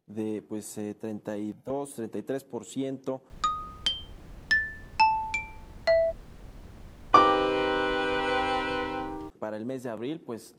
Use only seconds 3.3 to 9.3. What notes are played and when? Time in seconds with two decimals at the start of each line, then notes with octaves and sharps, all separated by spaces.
3.44 D#6
3.86 G7
4.51 A6
5.00 A5
5.34 D7
5.87 E5
7.14 D#3 C4 G4 B4 A#5 D6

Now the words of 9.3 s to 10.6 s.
para el mes de abril, pues